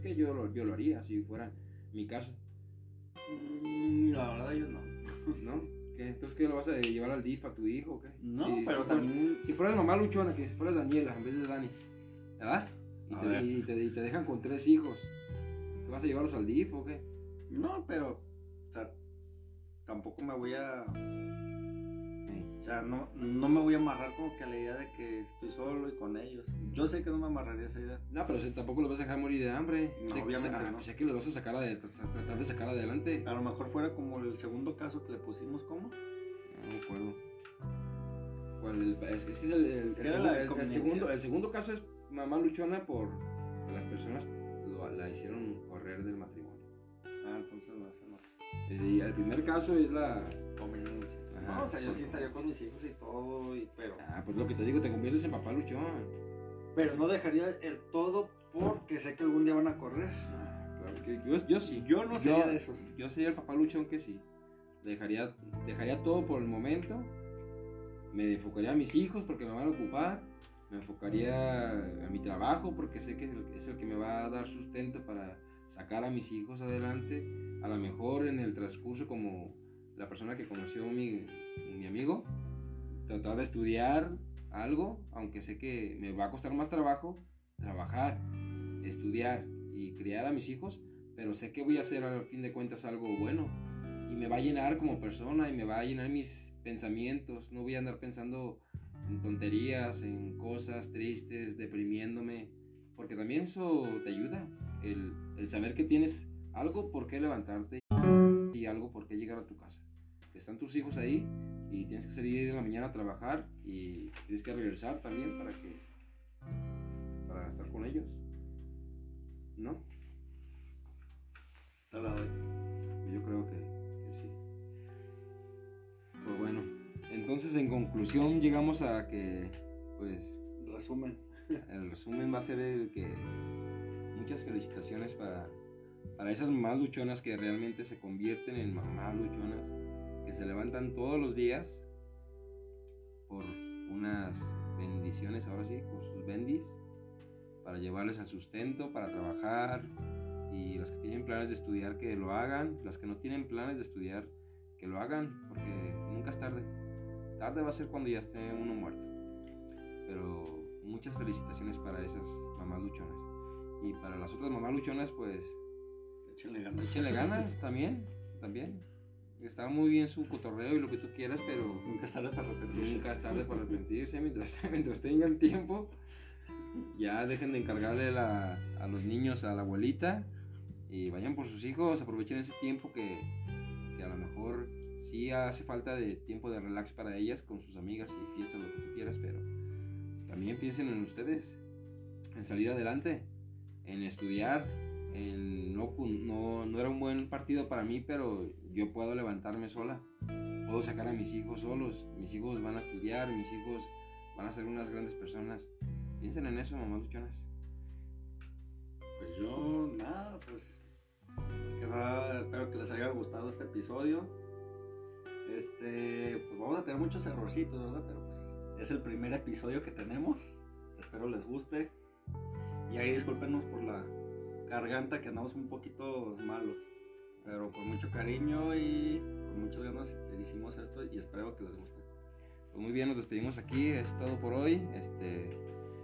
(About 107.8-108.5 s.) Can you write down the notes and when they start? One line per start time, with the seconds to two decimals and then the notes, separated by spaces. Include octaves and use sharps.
107.91 G#2
107.97 D3
108.03 F#3